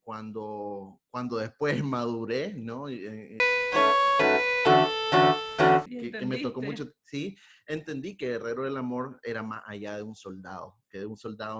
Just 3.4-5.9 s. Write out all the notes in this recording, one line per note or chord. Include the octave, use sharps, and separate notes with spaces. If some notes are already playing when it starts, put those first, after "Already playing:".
Already playing: B4
G#2 F#3 A3 C#4 C#5
G#2 F#3 A3 C#4 B4
E2 D3 A3 C#4 F#4 A4
E2 D3 A3 C#4 F#4
E2 D3 A3 C#4 F#4